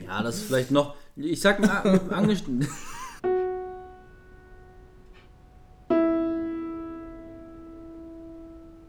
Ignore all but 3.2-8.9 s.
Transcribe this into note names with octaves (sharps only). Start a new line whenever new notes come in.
F#4
E4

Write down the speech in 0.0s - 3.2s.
Ja, das ist vielleicht noch. Ich sag mal, Angestellte.